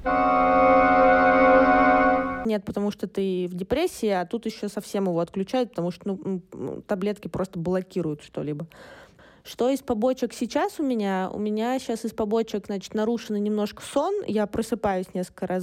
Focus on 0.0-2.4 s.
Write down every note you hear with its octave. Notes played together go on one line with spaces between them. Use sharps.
F#2 C4 C#4 C5 D#5 F#5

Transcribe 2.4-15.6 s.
нет, потому что ты в депрессии, а тут еще совсем его отключают, потому что ну, таблетки просто блокируют что-либо. Что из побочек сейчас у меня? У меня сейчас из побочек, значит, нарушенный немножко сон. Я просыпаюсь несколько раз